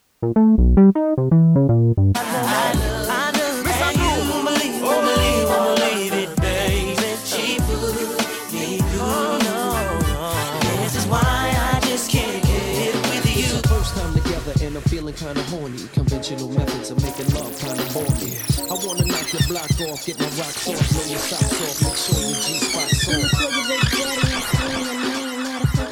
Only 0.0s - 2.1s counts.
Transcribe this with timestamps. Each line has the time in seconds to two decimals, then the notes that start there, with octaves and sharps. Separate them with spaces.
0.22 A#2
0.36 A3
0.58 B1
0.77 G3
0.95 D#4
1.18 C3
1.31 E3
1.56 C#3
1.69 A#2
1.97 G2